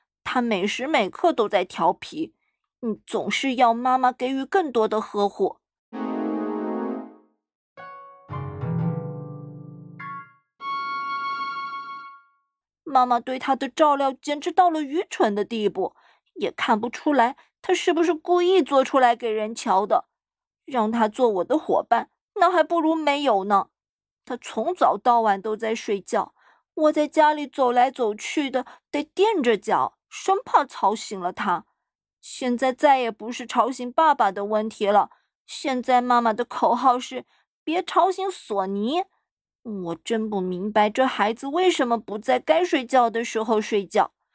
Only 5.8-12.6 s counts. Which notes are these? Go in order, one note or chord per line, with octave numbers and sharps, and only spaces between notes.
A3 A#3 C4 D#4 F#4 G#4
C#5 F#5
G#1 F#2 C#3 D5 C6
B2 D#3 E3 G3
D3 F3 G3
C#6 F6 G#6 A6 B6 C7
C#6 F6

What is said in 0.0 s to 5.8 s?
他每时每刻都在调皮，嗯，总是要妈妈给予更多的呵护。